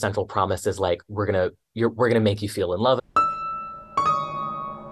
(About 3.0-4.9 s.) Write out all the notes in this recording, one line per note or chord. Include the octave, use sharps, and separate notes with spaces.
E6
C#6
D#6